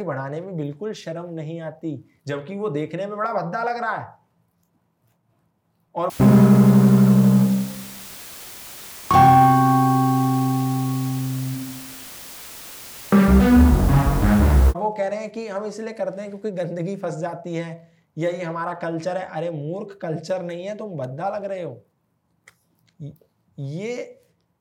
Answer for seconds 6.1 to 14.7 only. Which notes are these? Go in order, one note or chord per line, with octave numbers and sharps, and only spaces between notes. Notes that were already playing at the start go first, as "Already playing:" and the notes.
C3 G3 G#3
C3 F#4 G5 C#6
G3
C2
B3
D2
F#1
C#3
F#1
G#2
D2
C2